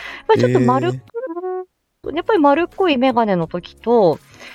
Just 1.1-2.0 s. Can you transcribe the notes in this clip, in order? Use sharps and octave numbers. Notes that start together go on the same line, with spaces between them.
A#4
C5
E4
F4
F#4